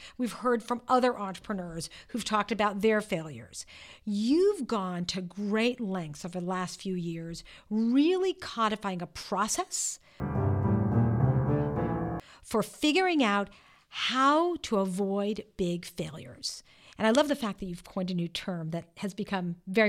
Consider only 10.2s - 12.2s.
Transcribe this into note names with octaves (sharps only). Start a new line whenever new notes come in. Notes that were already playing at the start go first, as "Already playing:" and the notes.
Already playing: E1 D2 G3
G2 C3
A2 G3
E1 A#2
D2 C3
D3 A3
A#1 E3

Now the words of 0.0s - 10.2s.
We've heard from other entrepreneurs who've talked about their failures. You've gone to great lengths over the last few years, really codifying a process